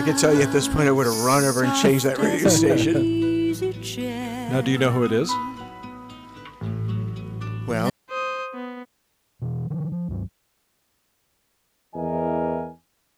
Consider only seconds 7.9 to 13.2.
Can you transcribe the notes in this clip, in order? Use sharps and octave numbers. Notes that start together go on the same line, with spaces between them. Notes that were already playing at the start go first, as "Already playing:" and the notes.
C5 D#6
B3
B2 E3
D3 D#3 F3
F3
C#2 G2 F#3
E2 E3 A#4 D#5 G#5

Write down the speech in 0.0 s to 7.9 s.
can tell you at this point, I would have run over and changed that radio station. Now, do you know who it is? Well,